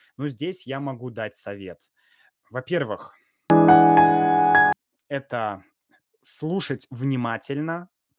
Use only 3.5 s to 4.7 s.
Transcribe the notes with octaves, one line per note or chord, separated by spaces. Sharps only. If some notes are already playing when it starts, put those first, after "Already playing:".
Already playing: E3 G#3 D4 G#5
F#5
G#5
G#6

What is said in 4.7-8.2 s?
это слушать внимательно.